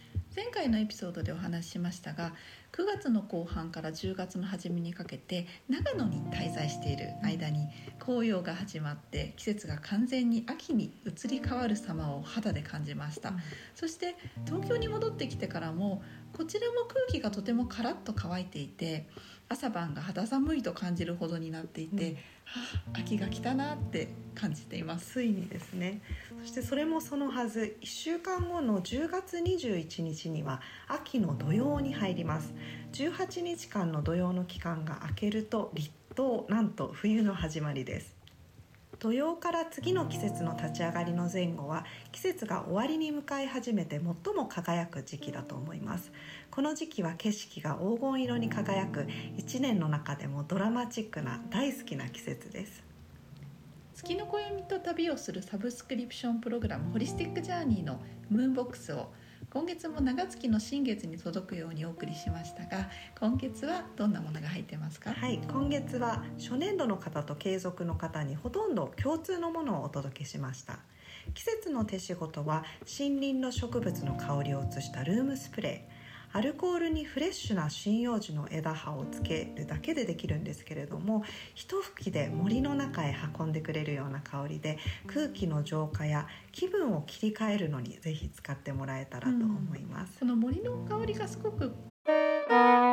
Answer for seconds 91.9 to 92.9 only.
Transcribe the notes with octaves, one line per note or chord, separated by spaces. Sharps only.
D#4 D5
B3 A#4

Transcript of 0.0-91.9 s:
前回のエピソードでお話ししましたが 9月の後半から10月の初めにかけて長野に滞在している間に 紅葉が始まって季節が完全に秋に移り変わる様を肌で感じました、うん、そして東京に戻ってきてからもこちらも空気がとてもカラッと乾いていて朝晩が肌寒いと感じるほどになっていて、うん、はあ、秋が来たなって感じています。ついにですね。そしてそれもそのはず1週間後の10月21日には秋の土用に入ります。18日間の土用の期間が明けると立冬なんと冬の始まりです。土曜から次の季節の立ち上がりの前後は季節が終わりに向かい始めて最も輝く時期だと思います。この時期は景色が黄金色に輝く。1年の中でもドラマチックな大好きな季節です。月の暦と旅をするサブスクリプションプログラムホリスティックジャーニーのムーンボックスを今月も長月の新月に届くようにお送りしましたが今月はどんなものが入ってますか？はい今月は初年度の方と継続の方にほとんど共通のものをお届けしました。季節の手仕事は森林の植物の香りを移したルームスプレー。アルコールにフレッシュな針葉樹の枝葉をつけるだけでできるんですけれども一吹きで森の中へ運んでくれるような香りで空気の浄化や気分を切り替えるのにぜひ使ってもらえたらと思います、うん、この森の香りがすごく